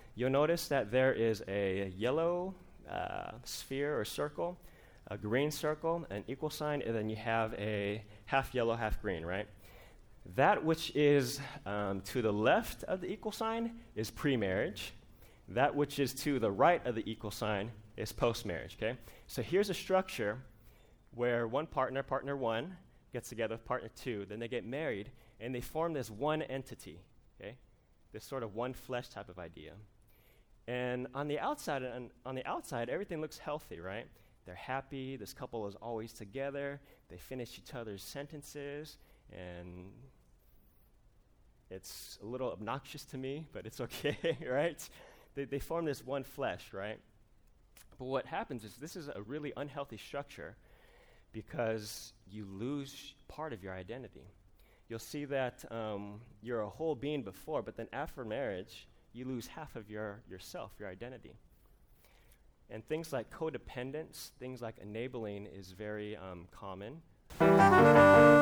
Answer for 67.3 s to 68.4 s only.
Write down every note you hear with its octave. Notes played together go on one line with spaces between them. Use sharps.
E3 G3
G2 G4
F#4
D3 A#3
D4
G2 D4
D3 A#3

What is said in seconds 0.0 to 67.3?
You'll notice that there is a yellow uh, sphere or circle, a green circle, an equal sign, and then you have a half yellow, half green, right? That which is um, to the left of the equal sign is pre marriage. That which is to the right of the equal sign is post marriage. Okay? So here's a structure where one partner, partner one, gets together with partner two, then they get married, and they form this one entity. Okay? This sort of one flesh type of idea. And on the outside, on, on the outside, everything looks healthy, right? They're happy. This couple is always together. They finish each other's sentences, and it's a little obnoxious to me, but it's okay, right? They, they form this one flesh, right? But what happens is this is a really unhealthy structure because you lose part of your identity. You'll see that um, you're a whole being before, but then after marriage, you lose half of your yourself, your identity. And things like codependence, things like enabling is very um, common